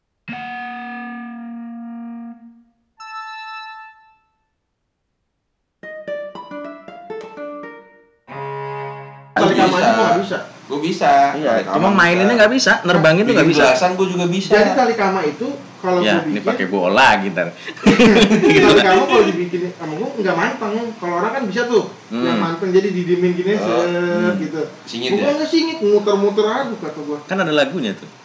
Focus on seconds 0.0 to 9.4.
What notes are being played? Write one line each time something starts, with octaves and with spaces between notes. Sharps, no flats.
A#3 F#5
A5 E6
D#5
D5
B5
D4
E5
F5
A4
A5
D4
A#4
C#3 G#3